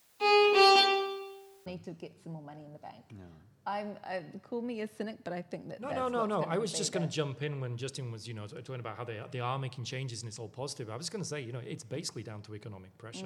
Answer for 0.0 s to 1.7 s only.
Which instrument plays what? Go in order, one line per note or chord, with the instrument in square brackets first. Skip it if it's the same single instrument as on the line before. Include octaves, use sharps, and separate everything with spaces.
[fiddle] G#4
G4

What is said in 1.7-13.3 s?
need to get some more money in the bank. Yeah. I'm uh, call me a cynic, but I think that No, that's no, no, no. I was just going to jump in when Justin was, you know, t- talking about how they they are making changes and it's all positive. I was going to say, you know, it's basically down to economic pressure.